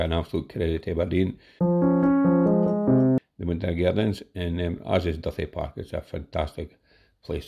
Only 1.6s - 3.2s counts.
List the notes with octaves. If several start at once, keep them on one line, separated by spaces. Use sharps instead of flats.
F3
C#4
C#4
F3
G#3
G#3
C3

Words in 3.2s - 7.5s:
the Winter Gardens, and um, as is Duthie Park. It's a fantastic place.